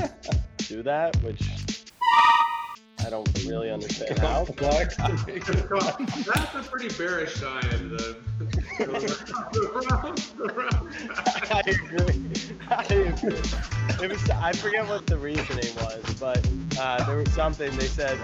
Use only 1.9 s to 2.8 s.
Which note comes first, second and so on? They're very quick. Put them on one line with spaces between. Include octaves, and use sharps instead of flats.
B5 A#5 D6 D#6